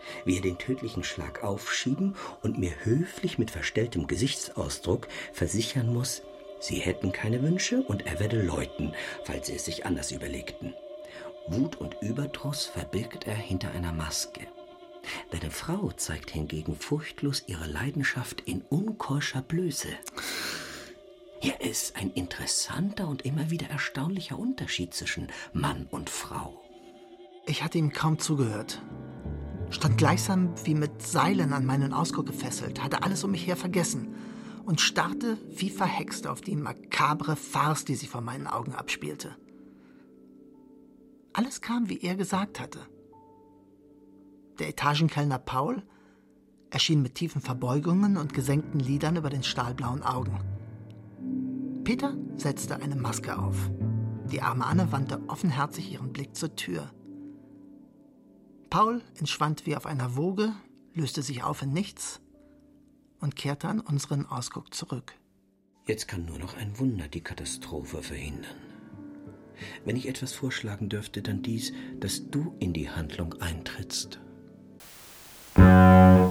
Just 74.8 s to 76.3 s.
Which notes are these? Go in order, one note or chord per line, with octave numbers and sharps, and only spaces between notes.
F#2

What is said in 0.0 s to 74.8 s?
Wie er den tödlichen Schlag aufschieben und mir höflich mit verstelltem Gesichtsausdruck versichern muss, sie hätten keine Wünsche und er werde läuten, falls sie es sich anders überlegten. Wut und Überdruss verbirgt er hinter einer Maske. Deine Frau zeigt hingegen furchtlos ihre Leidenschaft in unkeuscher Blöße. Hier ist ein interessanter und immer wieder erstaunlicher Unterschied zwischen Mann und Frau. Ich hatte ihm kaum zugehört. Stand gleichsam wie mit Seilen an meinen Ausguck gefesselt, hatte alles um mich her vergessen und starrte wie verhext auf die makabre Farce, die sich vor meinen Augen abspielte. Alles kam, wie er gesagt hatte. Der Etagenkellner Paul erschien mit tiefen Verbeugungen und gesenkten Lidern über den stahlblauen Augen. Peter setzte eine Maske auf. Die arme Anne wandte offenherzig ihren Blick zur Tür. Paul entschwand wie auf einer Woge, löste sich auf in nichts und kehrte an unseren Ausguck zurück. Jetzt kann nur noch ein Wunder die Katastrophe verhindern. Wenn ich etwas vorschlagen dürfte, dann dies, dass du in die Handlung eintrittst.